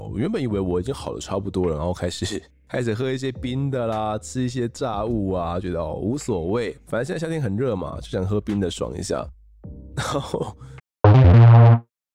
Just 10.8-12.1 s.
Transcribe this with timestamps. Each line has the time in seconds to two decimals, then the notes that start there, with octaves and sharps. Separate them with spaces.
11.04 G#2
11.14 C3
11.24 F2
11.33 A#2